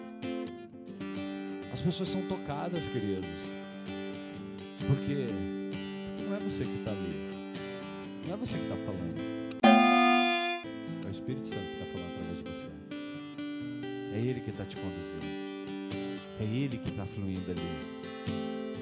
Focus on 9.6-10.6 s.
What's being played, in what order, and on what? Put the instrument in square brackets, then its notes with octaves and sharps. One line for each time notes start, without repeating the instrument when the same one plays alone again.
[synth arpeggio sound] A3 C#5 E5 [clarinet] B3 [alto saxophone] F4 [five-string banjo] G5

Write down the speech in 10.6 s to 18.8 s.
é o Espírito Santo que está falando através de você. É Ele que está te conduzindo, é Ele que está fluindo ali.